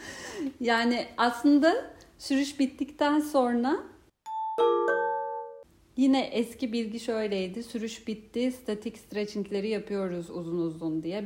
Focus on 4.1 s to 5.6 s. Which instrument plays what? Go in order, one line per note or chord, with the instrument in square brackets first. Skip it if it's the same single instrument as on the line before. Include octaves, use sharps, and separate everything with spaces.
[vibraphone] A5
[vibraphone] F4 G#4 D6 [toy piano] A#4 A5
[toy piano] C#5 D6 [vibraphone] A5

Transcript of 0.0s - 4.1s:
yani aslında sürüş bittikten sonra